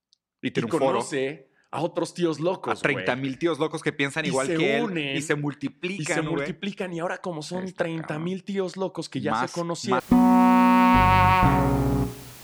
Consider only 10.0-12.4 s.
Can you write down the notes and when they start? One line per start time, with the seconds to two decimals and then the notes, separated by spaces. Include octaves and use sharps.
10.12 F#3 B3
10.94 G1
11.43 B1 C#3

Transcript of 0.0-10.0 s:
y, tiene conoce a otros tíos locos. A 30 mil tíos locos que piensan igual que él. Y se multiplican. Y se multiplican. Y ahora, como son 30 mil tíos locos que ya se conocieron.